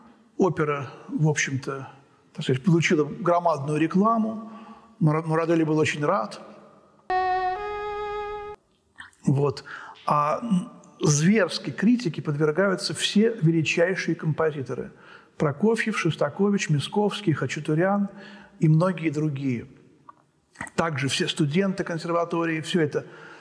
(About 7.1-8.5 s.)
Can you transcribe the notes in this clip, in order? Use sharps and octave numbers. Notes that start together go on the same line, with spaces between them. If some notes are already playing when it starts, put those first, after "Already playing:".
Already playing: F#4
G#4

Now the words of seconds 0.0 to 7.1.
опера, в общем-то, так сказать, получила громадную рекламу, Мурадели был очень рад.